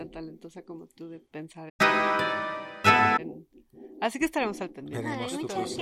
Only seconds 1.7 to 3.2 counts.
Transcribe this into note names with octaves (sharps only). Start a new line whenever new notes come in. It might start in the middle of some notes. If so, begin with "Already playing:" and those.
D#4 E4 G4 B4 D#5
D5
B3 E4 A4 B4 E5